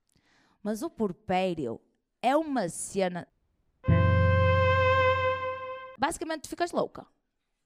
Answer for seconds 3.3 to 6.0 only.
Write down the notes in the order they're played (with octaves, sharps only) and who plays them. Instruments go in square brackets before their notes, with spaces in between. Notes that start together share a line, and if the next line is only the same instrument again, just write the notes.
[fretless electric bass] F#2 A#2 E3 [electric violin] C5